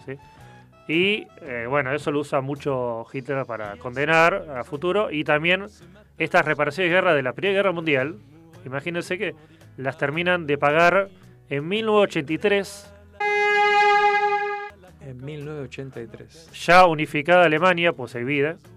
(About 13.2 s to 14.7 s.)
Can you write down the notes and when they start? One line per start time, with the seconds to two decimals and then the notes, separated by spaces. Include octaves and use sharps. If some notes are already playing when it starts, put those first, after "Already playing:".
Already playing: G#4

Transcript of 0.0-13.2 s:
¿sí? Y eh, bueno, eso lo usa mucho Hitler para condenar a futuro. Y también estas reparaciones de guerra de la Primera Guerra Mundial, imagínense que las terminan de pagar en 1983,